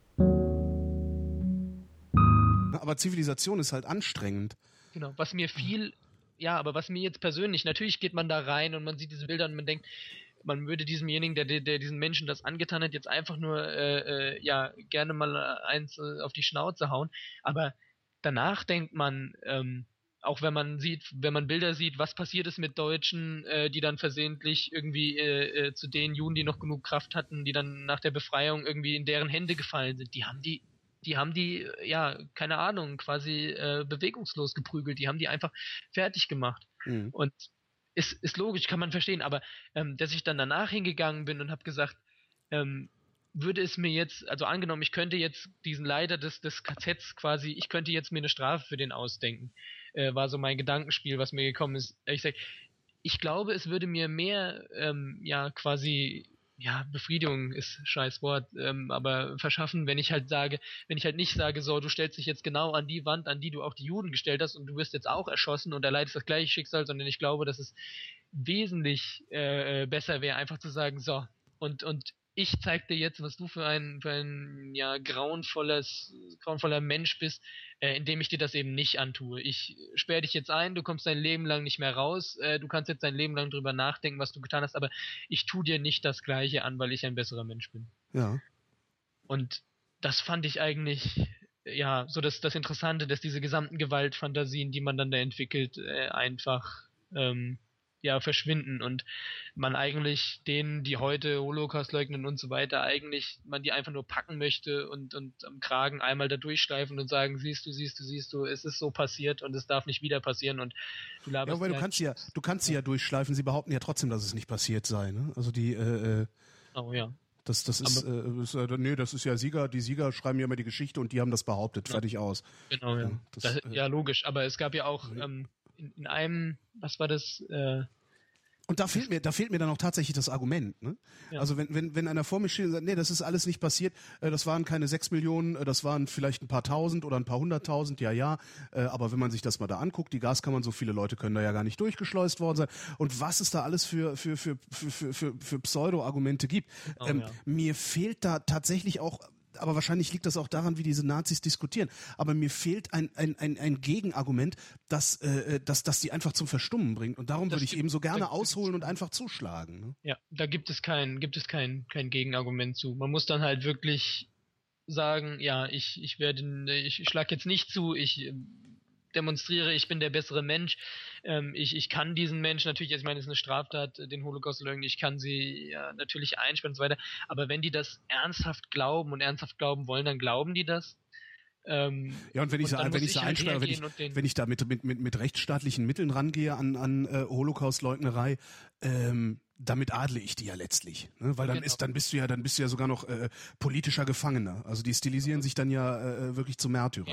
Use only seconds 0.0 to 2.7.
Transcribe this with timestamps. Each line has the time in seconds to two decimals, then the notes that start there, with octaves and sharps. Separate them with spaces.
0.19 D#2 F#3
2.13 D#2 G#2 F#3 D#6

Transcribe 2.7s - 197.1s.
Ne? aber Zivilisation ist halt anstrengend genau was mir viel ja, aber was mir jetzt persönlich, natürlich geht man da rein und man sieht diese Bilder und man denkt, man würde diesemjenigen, der, der, diesen Menschen das angetan hat, jetzt einfach nur äh, äh, ja gerne mal eins äh, auf die Schnauze hauen. Aber danach denkt man, ähm, auch wenn man sieht, wenn man Bilder sieht, was passiert ist mit Deutschen, äh, die dann versehentlich irgendwie äh, äh, zu den Juden, die noch genug Kraft hatten, die dann nach der Befreiung irgendwie in deren Hände gefallen sind, die haben die die haben die, ja, keine Ahnung, quasi äh, bewegungslos geprügelt. Die haben die einfach fertig gemacht. Mhm. Und ist, ist logisch, kann man verstehen. Aber ähm, dass ich dann danach hingegangen bin und habe gesagt, ähm, würde es mir jetzt, also angenommen, ich könnte jetzt diesen Leiter des, des KZs quasi, ich könnte jetzt mir eine Strafe für den ausdenken, äh, war so mein Gedankenspiel, was mir gekommen ist. Ich sag, ich glaube, es würde mir mehr, ähm, ja, quasi ja, Befriedigung ist scheiß Wort, ähm, aber verschaffen, wenn ich halt sage, wenn ich halt nicht sage, so, du stellst dich jetzt genau an die Wand, an die du auch die Juden gestellt hast und du wirst jetzt auch erschossen und erleidest das gleiche Schicksal, sondern ich glaube, dass es wesentlich äh, besser wäre, einfach zu sagen, so, und, und ich zeig dir jetzt, was du für ein, für ein ja, grauenvolles, grauenvoller Mensch bist, äh, indem ich dir das eben nicht antue. Ich sperre dich jetzt ein, du kommst dein Leben lang nicht mehr raus, äh, du kannst jetzt dein Leben lang drüber nachdenken, was du getan hast, aber ich tu dir nicht das Gleiche an, weil ich ein besserer Mensch bin. Ja. Und das fand ich eigentlich, ja, so das, das Interessante, dass diese gesamten Gewaltfantasien, die man dann da entwickelt, äh, einfach ähm, ja verschwinden und man eigentlich denen, die heute Holocaust leugnen und so weiter, eigentlich man die einfach nur packen möchte und und am Kragen einmal da durchschleifen und sagen, siehst du, siehst du, siehst du, es ist so passiert und es darf nicht wieder passieren und du laberst Ja, weil du kannst sie ja, du kannst sie ja durchschleifen, sie behaupten ja trotzdem, dass es nicht passiert sei, ne? Also die äh, äh Oh ja. Das, das ist, äh, ist äh, nee, das ist ja Sieger, die Sieger schreiben ja immer die Geschichte und die haben das behauptet, ja. fertig aus. Genau, ja. Ja, das, das, äh, ja logisch, aber es gab ja auch ähm, in, in einem, was war das? Äh, und da fehlt mir, da fehlt mir dann auch tatsächlich das Argument. Ne? Ja. Also wenn, wenn, wenn einer vor mir steht und sagt, nee, das ist alles nicht passiert, äh, das waren keine sechs Millionen, äh, das waren vielleicht ein paar tausend oder ein paar hunderttausend, ja, ja. Äh, aber wenn man sich das mal da anguckt, die Gaskammern, so viele Leute können da ja gar nicht durchgeschleust worden sein. Und was es da alles für, für, für, für, für, für, für Pseudo-Argumente gibt. Oh, ähm, ja. Mir fehlt da tatsächlich auch aber wahrscheinlich liegt das auch daran, wie diese Nazis diskutieren. Aber mir fehlt ein, ein, ein, ein Gegenargument, das, äh, äh das, das die einfach zum Verstummen bringt. Und darum das würde ich eben so gerne ausholen und einfach zuschlagen. Ne? Ja, da gibt es kein, gibt es kein, kein Gegenargument zu. Man muss dann halt wirklich sagen, ja, ich, ich werde, ich schlag jetzt nicht zu, ich demonstriere, ich bin der bessere Mensch. Ähm, ich, ich kann diesen Menschen natürlich, ich meine, es ist eine Straftat, den Holocaust leugnen, ich kann sie ja, natürlich einsperren und so weiter. Aber wenn die das ernsthaft glauben und ernsthaft glauben wollen, dann glauben die das. Ähm, ja, und wenn ich, und wenn ich, ich halt einsperre, wenn ich, wenn ich da mit, mit, mit, mit rechtsstaatlichen Mitteln rangehe an, an äh, Holocaust-Leugnerei, ähm, damit adle ich die ja letztlich, ne? weil dann genau. ist, dann bist du ja, dann bist du ja sogar noch äh, politischer Gefangener. Also die stilisieren sich dann ja äh, wirklich zu Märtyrern.